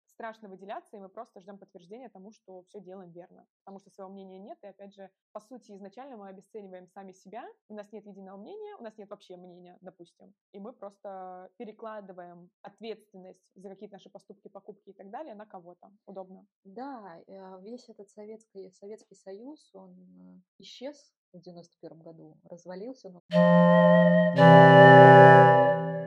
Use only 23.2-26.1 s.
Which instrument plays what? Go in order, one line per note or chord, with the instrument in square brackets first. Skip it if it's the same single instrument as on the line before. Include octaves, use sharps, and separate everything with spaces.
[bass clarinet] F3 [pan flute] D#5
[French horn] C3 [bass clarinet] E3 [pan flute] D5